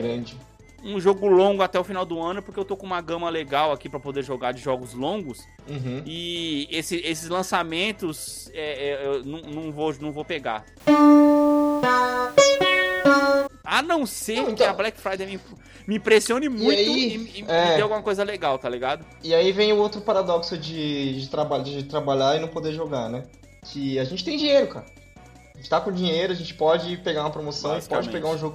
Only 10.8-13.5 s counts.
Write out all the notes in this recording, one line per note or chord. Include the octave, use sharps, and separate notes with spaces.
D4
B3
C#5
F#4
C#4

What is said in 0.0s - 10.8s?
grande. Um jogo longo até o final do ano, porque eu tô com uma gama legal aqui para poder jogar de jogos longos. Uhum. E esse, esses lançamentos é, é, eu não, não, vou, não vou pegar.